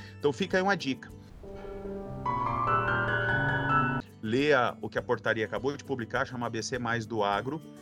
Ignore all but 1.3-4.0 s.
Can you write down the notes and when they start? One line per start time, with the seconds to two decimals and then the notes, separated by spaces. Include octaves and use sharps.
1.43 G3
1.64 G3
1.85 G3
2.05 C3
2.26 A#2 B5 C#6
2.46 A#2 C6 D6
2.67 G3 E6 F#6
2.88 A#2 F6 G6
3.07 G3 F#6 G#6
3.29 C#2 F#6 G#6
3.49 C#2 F#6 G#6
3.69 B2 E6 F#6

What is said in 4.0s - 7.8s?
Leia o que a portaria acabou de publicar, chama ABC Mais do Agro,